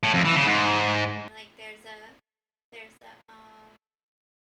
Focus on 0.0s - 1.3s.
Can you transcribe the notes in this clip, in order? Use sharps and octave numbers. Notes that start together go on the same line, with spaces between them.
A2
F2
E3
C#3
G#2